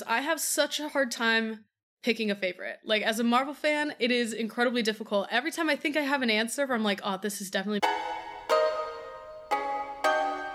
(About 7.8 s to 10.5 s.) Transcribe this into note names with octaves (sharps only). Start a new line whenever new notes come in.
G#4 F#5 A5 A#5
A#4 C5 D#5
C#4 G#4
D4 F#4 D#5 G5